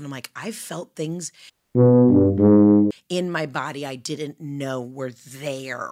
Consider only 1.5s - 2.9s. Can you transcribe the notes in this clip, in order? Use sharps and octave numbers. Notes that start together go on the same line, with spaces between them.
B2
G2
G#2